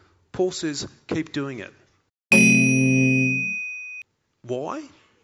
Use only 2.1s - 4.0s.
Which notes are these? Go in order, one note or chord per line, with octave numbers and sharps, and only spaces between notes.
C3 F#3 A3 D#7